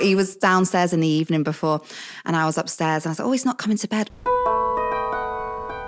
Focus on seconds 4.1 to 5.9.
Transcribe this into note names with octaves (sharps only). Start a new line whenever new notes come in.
B4
A3
D#5
G5
F#5
G5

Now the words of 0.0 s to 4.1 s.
He was downstairs in the evening before, and I was upstairs, and I was like, "Oh, he's not coming to bed.